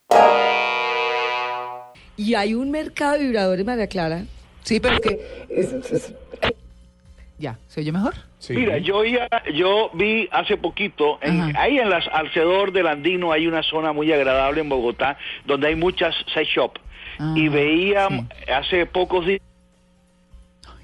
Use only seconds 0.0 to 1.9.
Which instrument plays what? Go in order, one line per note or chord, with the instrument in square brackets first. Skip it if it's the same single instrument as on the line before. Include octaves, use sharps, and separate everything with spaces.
[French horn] B2 [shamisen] D3 G#3 G#4 [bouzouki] A#4 [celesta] F5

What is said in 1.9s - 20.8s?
y hay un mercado de vibradores, María Clara. Sí, pero que. Ya, ¿se oye mejor? Sí. Mira, yo ya, yo vi hace poquito, en- ahí en las alrededor del Andino hay una zona muy agradable en Bogotá, donde hay muchas sex shop. Ah, y veía hace pocos días